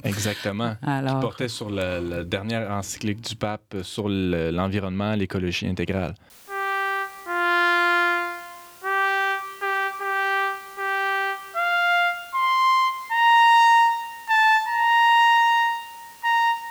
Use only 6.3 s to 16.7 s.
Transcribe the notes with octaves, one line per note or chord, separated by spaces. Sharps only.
G4
F4
G4
G4
G4
G4
F5
C6
A#5
A5
A#5
A#5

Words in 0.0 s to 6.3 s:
Exactement. Alors, qui portait sur la, dernière encyclique du pape sur l'environnement, l'écologie intégrale.